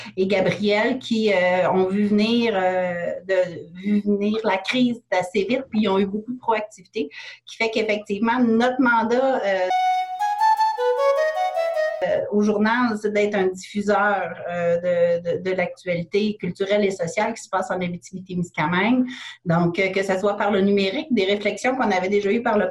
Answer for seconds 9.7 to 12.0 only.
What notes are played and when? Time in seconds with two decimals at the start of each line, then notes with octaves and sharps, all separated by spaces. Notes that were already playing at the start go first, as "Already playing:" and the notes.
Already playing: F#5
10.20 G#5
10.39 A5
10.58 A5
10.78 B4
10.97 C#5
11.17 D#5
11.36 F#5
11.55 E5
11.75 D#5